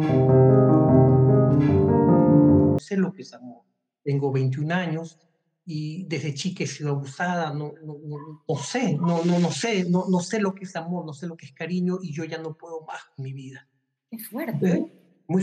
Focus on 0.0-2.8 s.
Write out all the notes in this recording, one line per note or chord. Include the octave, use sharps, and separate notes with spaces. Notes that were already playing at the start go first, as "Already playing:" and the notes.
Already playing: D#3
C3
C3
G#3
D#3
C3
C3
G#3
D3
G2
A#3
F3
D3
G2